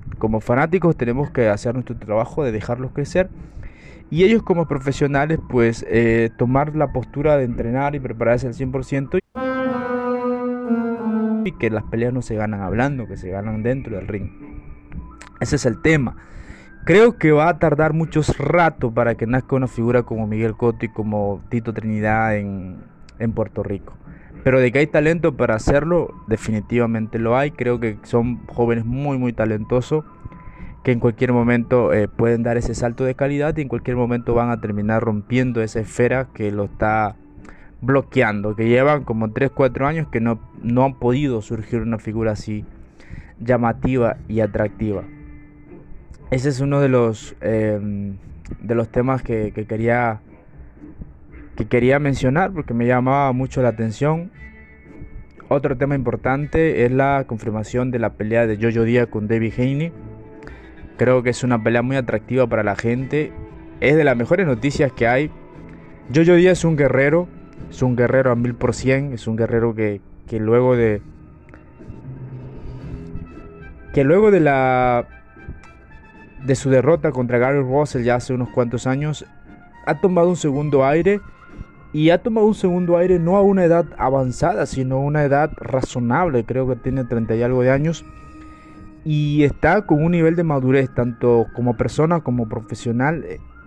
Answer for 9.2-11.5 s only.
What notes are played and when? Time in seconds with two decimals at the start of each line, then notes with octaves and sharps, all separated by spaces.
9.36 C4
9.68 B3
10.65 A#3
10.98 A3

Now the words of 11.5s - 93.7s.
y que las peleas no se ganan hablando, que se ganan dentro del ring. Ese es el tema. Creo que va a tardar mucho rato para que nazca una figura como Miguel Cotto y como Tito Trinidad en, Puerto Rico. Pero de que hay talento para hacerlo, definitivamente lo hay. Creo que son jóvenes muy, muy talentosos que en cualquier momento eh, pueden dar ese salto de calidad y en cualquier momento van a terminar rompiendo esa esfera que lo está bloqueando, que llevan como 3, 4 años que no, no han podido surgir una figura así llamativa y atractiva. Ese es uno de los, em, de los temas que, quería, que quería mencionar porque me llamaba mucho la atención. Otro tema importante es la confirmación de la pelea de Jojo Díaz con David Haney. Creo que es una pelea muy atractiva para la gente. Es de las mejores noticias que hay. Jojo Díaz es un guerrero. Es un guerrero a mil por cien. Es un guerrero que, que luego de. Que luego de la de su derrota contra Gary Russell ya hace unos cuantos años, ha tomado un segundo aire y ha tomado un segundo aire no a una edad avanzada, sino a una edad razonable, creo que tiene 30 y algo de años. y está con un nivel de madurez, tanto como persona como profesional, eh,